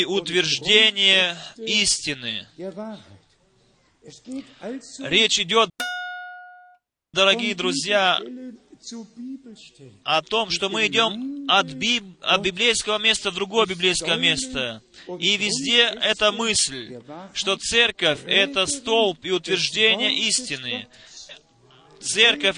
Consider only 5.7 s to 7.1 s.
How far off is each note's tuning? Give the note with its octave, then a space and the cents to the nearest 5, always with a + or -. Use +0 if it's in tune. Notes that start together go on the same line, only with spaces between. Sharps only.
F#5 -40